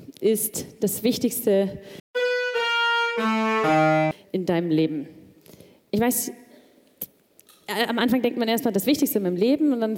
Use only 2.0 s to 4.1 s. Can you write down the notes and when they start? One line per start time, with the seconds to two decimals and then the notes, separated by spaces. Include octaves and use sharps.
2.16 B4
2.54 A#4
3.18 A3
3.63 D#3